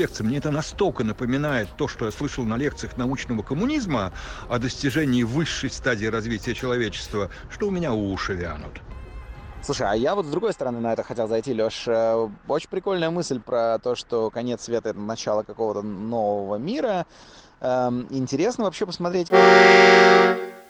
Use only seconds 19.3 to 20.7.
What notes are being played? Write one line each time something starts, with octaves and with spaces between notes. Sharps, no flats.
F#3 A#3 G4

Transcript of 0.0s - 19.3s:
лекций, мне это настолько напоминает то, что я слышал на лекциях научного коммунизма о достижении высшей стадии развития человечества, что у меня уши вянут. Слушай, а я вот с другой стороны на это хотел зайти, Леш. Э, очень прикольная мысль про то, что конец света— это начало какого-то нового мира. Эм, интересно вообще посмотреть,